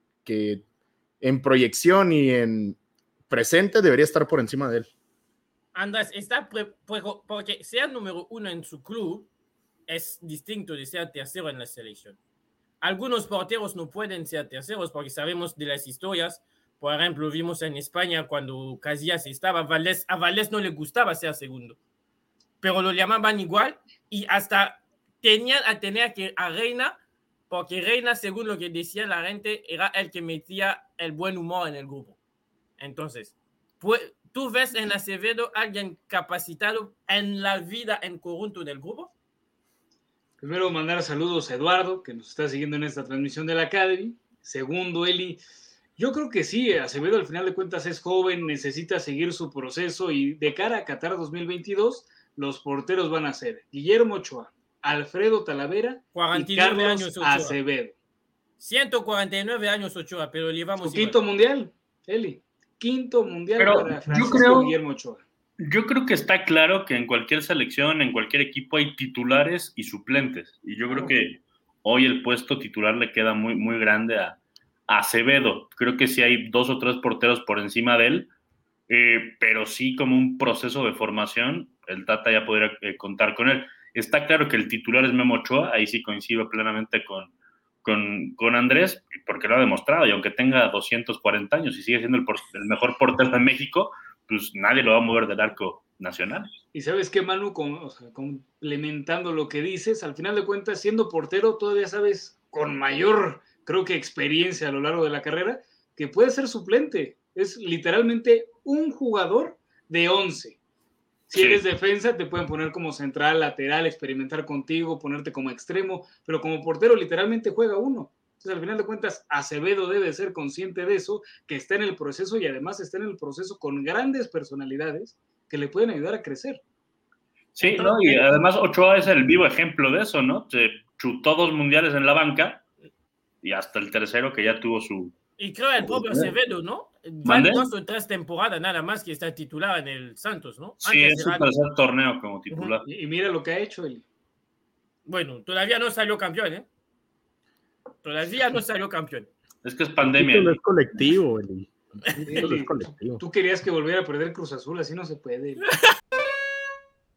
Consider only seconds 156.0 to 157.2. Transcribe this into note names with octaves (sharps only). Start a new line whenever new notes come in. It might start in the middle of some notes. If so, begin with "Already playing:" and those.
C5
D5
C#5